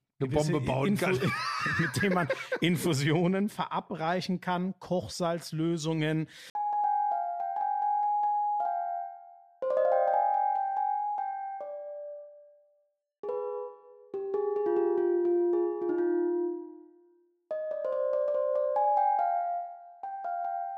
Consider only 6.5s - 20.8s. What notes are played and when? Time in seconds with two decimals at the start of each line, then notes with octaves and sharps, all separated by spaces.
6.55 G#5
6.73 G#5
6.84 G5
7.11 F5
7.40 G5
7.56 G#5
7.61 G5
7.82 G#5
8.03 G#5
8.23 G#5
8.60 F5
8.65 G5
9.62 C5
9.70 D5
9.77 D#5
9.85 F5
9.92 G5
10.08 G5
10.14 G#5
10.34 G5
10.56 G5
10.77 G#5
11.18 G5
11.61 D5
13.23 G#4
13.29 B4
14.14 G4
14.34 G#4
14.56 G#4
14.66 F4
14.76 G4
14.98 F4
15.25 F4
15.53 G#4
15.82 F4
15.89 D#4
15.98 F4
17.51 D#5
17.71 D5
17.85 C5
17.92 D5
18.13 D5
18.28 D5
18.34 C5
18.55 D5
18.76 G#5
18.97 G5
19.19 F5
20.03 G5
20.24 F5
20.45 G5